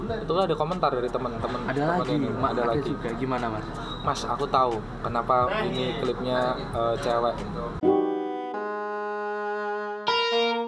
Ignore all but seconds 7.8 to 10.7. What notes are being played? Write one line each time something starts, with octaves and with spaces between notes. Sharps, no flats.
B3 D#4 F#4 G4
G#3
A#4 B5
A#3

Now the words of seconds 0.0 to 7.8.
itu ada komentar dari teman-teman Ada teman lagi, ini, Ma- ada lagi juga. Gimana mas? mas aku tahu kenapa ini klipnya eh, cewek